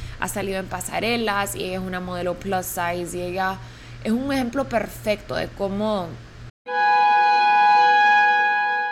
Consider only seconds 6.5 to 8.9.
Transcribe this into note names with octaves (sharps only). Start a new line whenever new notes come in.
B4 G#5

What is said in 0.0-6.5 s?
ha salido en pasarelas y es una modelo plus size y ella es un ejemplo perfecto de cómo